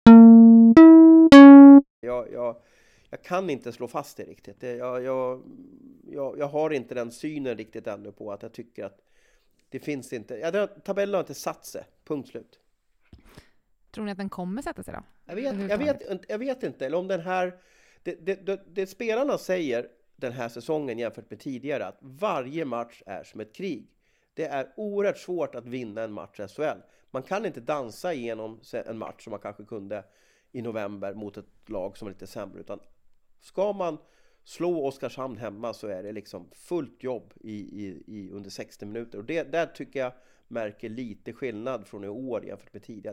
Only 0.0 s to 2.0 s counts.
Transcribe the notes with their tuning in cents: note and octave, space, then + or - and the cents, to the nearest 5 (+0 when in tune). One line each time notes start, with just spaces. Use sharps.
A#3 -35
E4 -30
C#4 +10